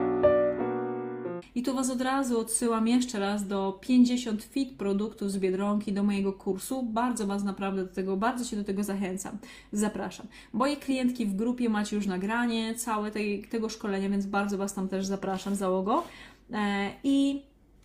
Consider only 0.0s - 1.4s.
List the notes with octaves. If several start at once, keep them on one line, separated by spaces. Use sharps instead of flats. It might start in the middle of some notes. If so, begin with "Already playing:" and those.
Already playing: B1 B2 F#3 D4 F#4
D5
B2 A#3 D4 F#4 B4
F3